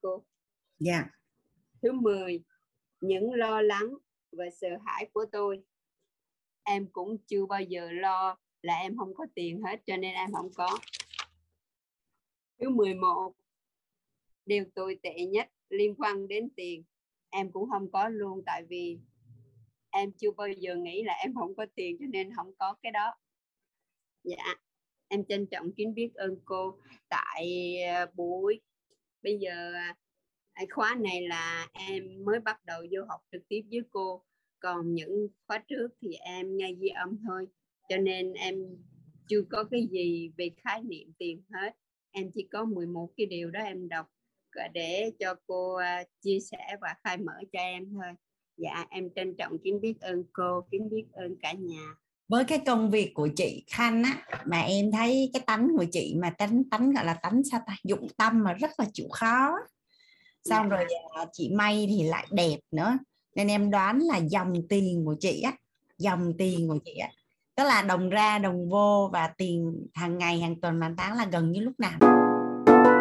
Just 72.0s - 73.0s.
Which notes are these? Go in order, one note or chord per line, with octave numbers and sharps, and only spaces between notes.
B3 D4 F4 G#4
B3 D4 F4 A4
B4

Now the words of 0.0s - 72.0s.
cô. Dạ. Yeah. thứ 10 những lo lắng và sợ hãi của tôi. Em cũng chưa bao giờ lo là em không có tiền hết cho nên em không có. Thứ 11 điều tồi tệ nhất liên quan đến tiền. Em cũng không có luôn tại vì em chưa bao giờ nghĩ là em không có tiền cho nên không có cái đó dạ. Em trân trọng kính biết ơn cô tại ờ, buổi bây giờ à, khóa này là em mới bắt đầu vô học trực tiếp với cô. Còn những khóa trước thì em nghe ghi âm thôi. Cho nên em chưa có cái gì về khái niệm tiền hết. Em chỉ có 11 cái điều đó em đọc để cho cô à, chia sẻ và khai mở cho em thôi. Dạ em trân trọng kính biết ơn cô, kính biết ơn cả nhà với cái công việc của chị Khanh á mà em thấy cái tánh của chị mà tánh tánh gọi là tánh sao ta? Dụng tâm mà rất là chịu khó xong dạ. rồi chị may thì lại đẹp nữa. Nên em đoán là dòng tiền của chị á dòng tiền của chị á. Tức là đồng ra đồng vô và tiền hàng ngày hàng tuần hàng tháng là gần như lúc nào